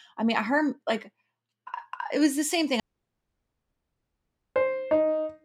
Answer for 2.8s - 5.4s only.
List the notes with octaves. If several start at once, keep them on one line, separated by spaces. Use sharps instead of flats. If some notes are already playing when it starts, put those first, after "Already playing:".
C5
D#4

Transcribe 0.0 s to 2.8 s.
I mean, her like it was the same thing.